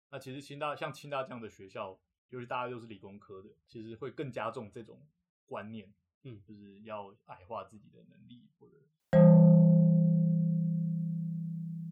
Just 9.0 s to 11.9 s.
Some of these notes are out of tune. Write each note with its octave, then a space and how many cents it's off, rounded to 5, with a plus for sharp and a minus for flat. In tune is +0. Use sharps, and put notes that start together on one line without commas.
E3 +0 G3 +0 C5 +20